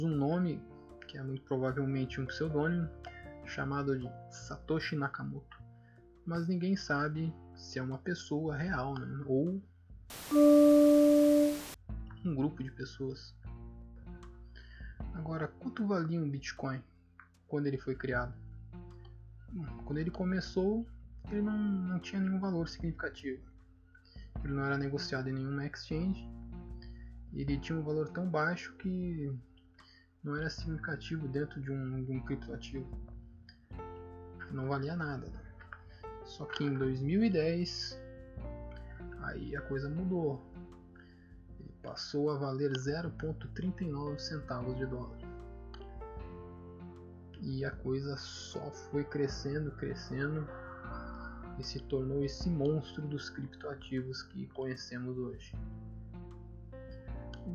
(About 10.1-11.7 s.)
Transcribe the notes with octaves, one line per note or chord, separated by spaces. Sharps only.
D4 D5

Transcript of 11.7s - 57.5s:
um grupo de pessoas. Agora, quanto valia um Bitcoin quando ele foi criado? Quando ele começou, ele não, não tinha nenhum valor significativo. Ele não era negociado em nenhuma exchange. Ele tinha um valor tão baixo que não era significativo dentro de um, de um criptoativo não valia nada. Né? Só que em 2010 aí a coisa mudou. Ele passou a valer 0,39 centavos de dólar. E a coisa só foi crescendo, crescendo e se tornou esse monstro dos criptoativos que conhecemos hoje. O